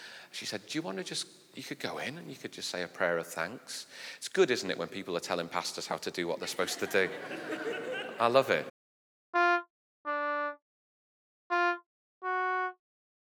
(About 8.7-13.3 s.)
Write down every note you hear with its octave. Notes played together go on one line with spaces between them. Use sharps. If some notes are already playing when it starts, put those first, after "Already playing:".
F4
D4
F4
F#4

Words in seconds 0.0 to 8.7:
she said, "Do you want to just you could go in and you could just say a prayer of thanks. It's good, isn't it, when people are telling pastors how to do what they're supposed to do? I love it.